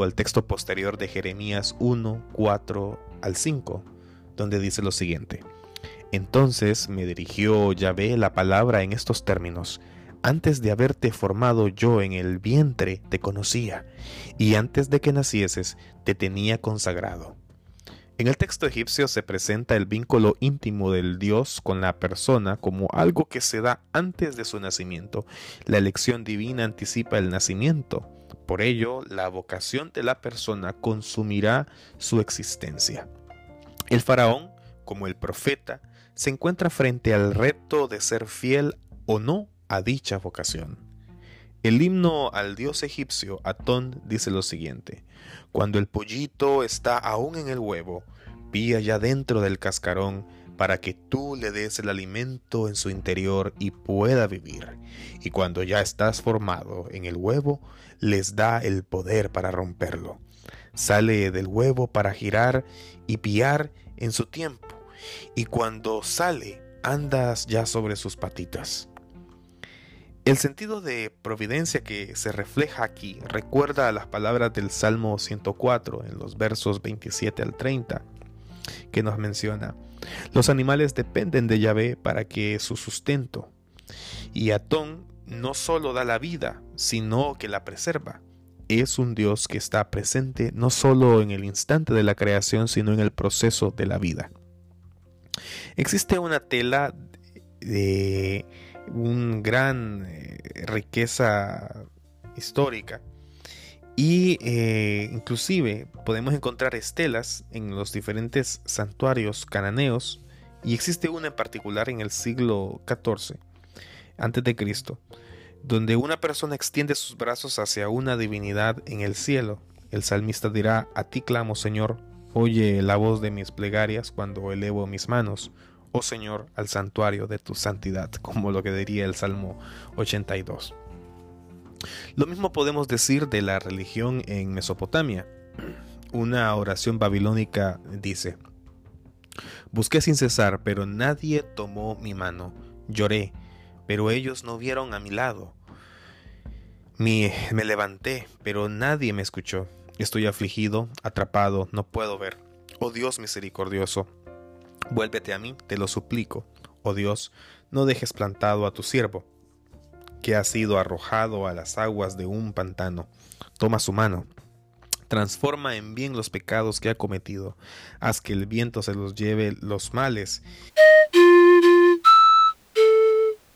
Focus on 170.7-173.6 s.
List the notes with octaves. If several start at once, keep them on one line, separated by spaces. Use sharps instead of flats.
D#5
F4
F4
E6
A4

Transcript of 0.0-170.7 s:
al texto posterior de Jeremías 1, 4 al 5, donde dice lo siguiente. Entonces me dirigió Yahvé la palabra en estos términos. Antes de haberte formado yo en el vientre te conocía, y antes de que nacieses te tenía consagrado. En el texto egipcio se presenta el vínculo íntimo del Dios con la persona como algo que se da antes de su nacimiento. La elección divina anticipa el nacimiento. Por ello, la vocación de la persona consumirá su existencia. El faraón, como el profeta, se encuentra frente al reto de ser fiel o no a dicha vocación. El himno al dios egipcio Atón dice lo siguiente, Cuando el pollito está aún en el huevo, pía ya dentro del cascarón para que tú le des el alimento en su interior y pueda vivir. Y cuando ya estás formado en el huevo, les da el poder para romperlo. Sale del huevo para girar y piar en su tiempo. Y cuando sale, andas ya sobre sus patitas. El sentido de providencia que se refleja aquí recuerda a las palabras del Salmo 104 en los versos 27 al 30, que nos menciona, los animales dependen de Yahvé para que su sustento, y Atón no solo da la vida, sino que la preserva. Es un Dios que está presente no solo en el instante de la creación, sino en el proceso de la vida. Existe una tela de una gran eh, riqueza histórica. Y eh, inclusive podemos encontrar estelas en los diferentes santuarios cananeos. Y existe una en particular en el siglo XIV antes de Cristo donde una persona extiende sus brazos hacia una divinidad en el cielo. El salmista dirá, a ti clamo Señor, oye la voz de mis plegarias cuando elevo mis manos oh Señor, al santuario de tu santidad, como lo que diría el Salmo 82. Lo mismo podemos decir de la religión en Mesopotamia. Una oración babilónica dice, Busqué sin cesar, pero nadie tomó mi mano. Lloré, pero ellos no vieron a mi lado. Me, me levanté, pero nadie me escuchó. Estoy afligido, atrapado, no puedo ver. Oh Dios misericordioso, Vuélvete a mí, te lo suplico. Oh Dios, no dejes plantado a tu siervo, que ha sido arrojado a las aguas de un pantano. Toma su mano, transforma en bien los pecados que ha cometido. Haz que el viento se los lleve los males